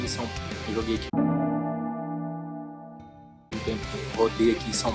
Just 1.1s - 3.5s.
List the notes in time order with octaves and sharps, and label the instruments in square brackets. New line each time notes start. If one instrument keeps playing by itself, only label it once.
[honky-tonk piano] E3 A#3 D4